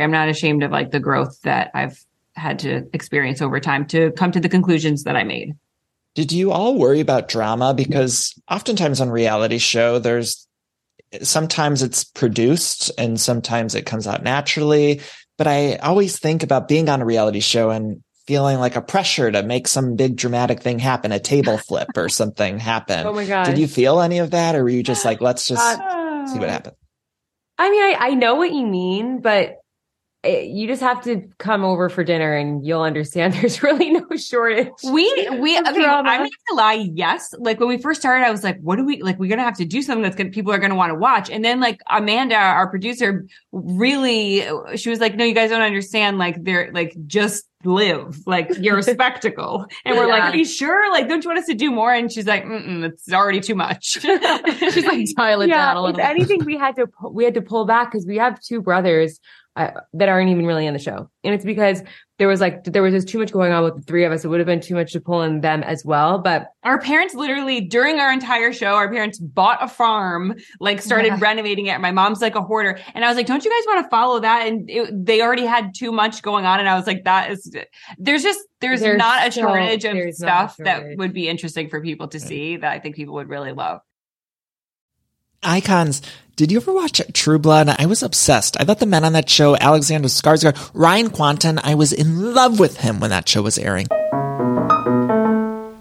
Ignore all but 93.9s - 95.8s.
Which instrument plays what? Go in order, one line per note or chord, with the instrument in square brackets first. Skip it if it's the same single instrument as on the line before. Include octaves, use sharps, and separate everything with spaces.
[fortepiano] D#5
C#3
B2
A#1
D#6
B2
A3
A3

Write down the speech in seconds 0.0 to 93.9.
I'm not ashamed of like the growth that I've had to experience over time to come to the conclusions that I made. Did you all worry about drama? Because oftentimes on reality show, there's sometimes it's produced and sometimes it comes out naturally. But I always think about being on a reality show and feeling like a pressure to make some big dramatic thing happen, a table flip or something happen. Oh my god! Did you feel any of that or were you just like, let's just uh, see what happens? I mean, I, I know what you mean, but it, you just have to come over for dinner and you'll understand. There's really no shortage. We we okay, drama. I'm not gonna lie. Yes, like when we first started, I was like, "What do we like? We're gonna have to do something that's gonna people are gonna want to watch." And then like Amanda, our producer, really, she was like, "No, you guys don't understand. Like they're like just live. Like you're a spectacle." And we're like, Yeah. "Are you sure? Like, don't you want us to do more?" And she's like, Mm-mm, "It's already too much." she's like dial it down a if anything, we had to we had to pull back because we have two brothers uh, that aren't even really in the show, and it's because there was like there was just too much going on with the three of us. It would have been too much to pull in them as well. But our parents literally during our entire show our parents bought a farm like started Yeah. renovating it my mom's like a hoarder and i was like don't you guys want to follow that and it, they already had too much going on and i was like that is there's just there's, There's not a so- shortage of there's not a stuff that would be interesting for people to see that i think people would really love Icons. Did you ever watch True Blood? I was obsessed. I thought the men on that show, Alexander Skarsgård, Ryan Kwanten, I was in love with him when that show was airing.